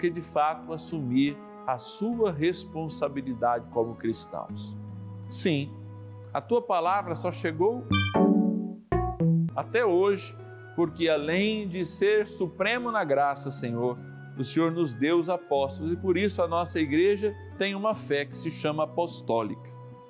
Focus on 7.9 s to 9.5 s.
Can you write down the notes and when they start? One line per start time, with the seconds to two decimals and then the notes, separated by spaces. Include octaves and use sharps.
7.91 G2 D6 G6
8.14 F#3 G3 A3 C#4 D4 F#4
8.92 A#1 F4 F#4
9.20 E3